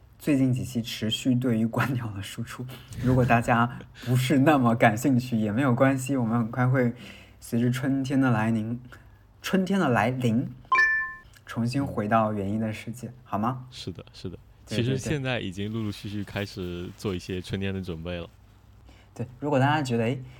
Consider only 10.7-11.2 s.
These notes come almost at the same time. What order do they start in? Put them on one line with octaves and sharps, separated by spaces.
C6 D7 A6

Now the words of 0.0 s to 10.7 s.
最近几期持续对于观鸟的输出。如果大家不是那么感兴趣，也没有关系，我们很快会随着春天的来临，春天的来临，